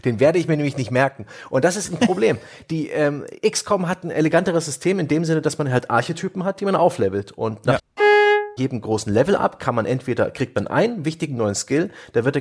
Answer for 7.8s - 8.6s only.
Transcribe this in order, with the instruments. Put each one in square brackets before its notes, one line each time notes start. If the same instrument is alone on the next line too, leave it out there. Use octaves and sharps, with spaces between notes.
[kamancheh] G#4